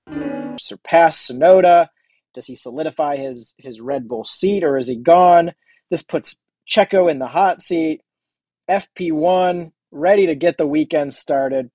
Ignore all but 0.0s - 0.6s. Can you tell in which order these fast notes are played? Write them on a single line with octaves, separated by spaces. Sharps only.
D#3 D4 B3 C#4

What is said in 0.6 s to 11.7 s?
surpass Tsunoda. Does he solidify his his Red Bull seat or is he gone? This puts Checo in the hot seat. FP1 ready to get the weekend started.